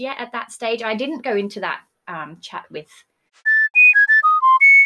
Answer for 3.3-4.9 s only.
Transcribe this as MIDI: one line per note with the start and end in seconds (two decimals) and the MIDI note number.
3.46 3.66 93
3.75 3.93 99
3.94 4.04 92
4.08 4.20 93
4.23 4.41 87
4.42 4.56 84
4.61 4.81 97